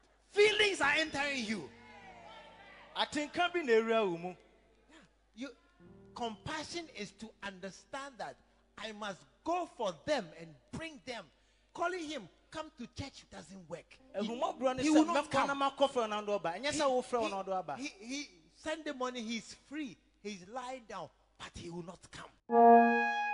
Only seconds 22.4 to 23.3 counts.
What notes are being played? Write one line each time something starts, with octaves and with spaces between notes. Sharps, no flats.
A#3 G#5